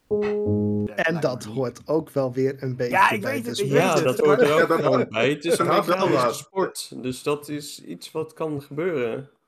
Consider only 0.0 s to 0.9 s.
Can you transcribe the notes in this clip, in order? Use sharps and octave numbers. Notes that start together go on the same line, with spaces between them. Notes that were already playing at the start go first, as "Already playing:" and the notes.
G#3
G#2